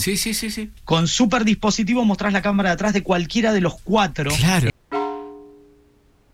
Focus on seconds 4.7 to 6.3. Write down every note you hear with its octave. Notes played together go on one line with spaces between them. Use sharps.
D4 G#4 F5 F#5 A#5 C6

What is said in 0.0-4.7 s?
Sí, sí, sí, sí. Con super dispositivo mostrás la cámara de atrás de cualquiera de los cuatro Claro.